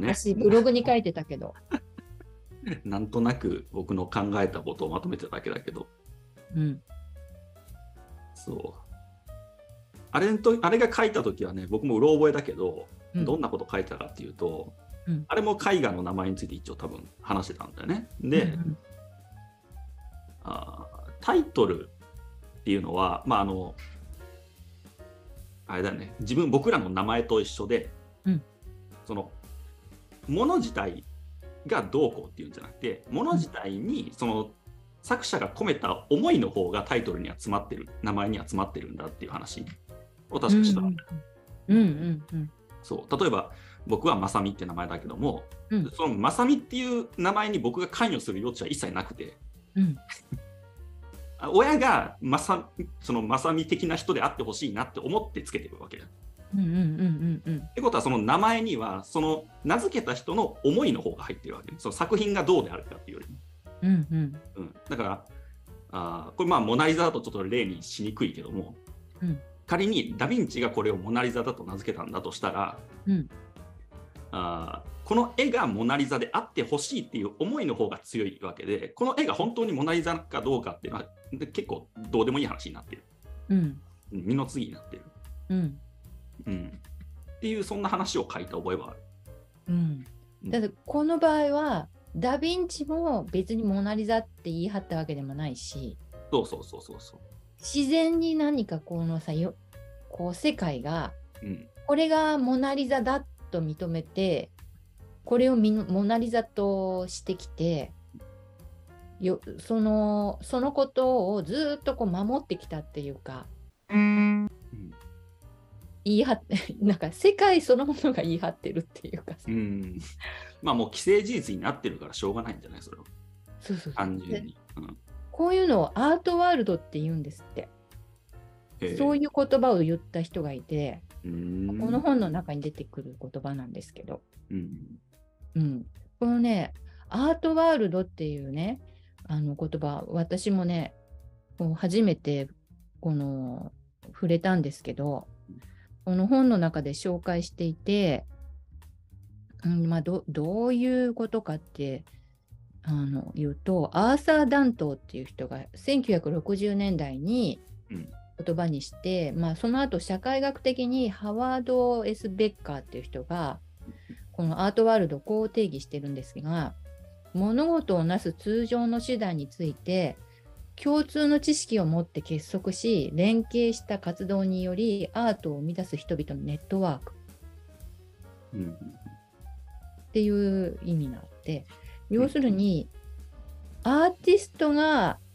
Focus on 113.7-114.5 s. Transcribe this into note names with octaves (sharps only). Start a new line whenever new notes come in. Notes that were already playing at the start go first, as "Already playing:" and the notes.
G#3